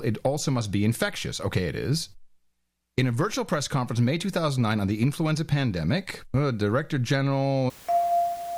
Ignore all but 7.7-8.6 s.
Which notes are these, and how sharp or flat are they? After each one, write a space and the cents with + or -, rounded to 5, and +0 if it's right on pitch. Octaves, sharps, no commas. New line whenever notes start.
F5 -15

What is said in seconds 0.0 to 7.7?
It also must be infectious. Okay, it is. In a virtual press conference in May 2009 on the influenza pandemic, uh, Director General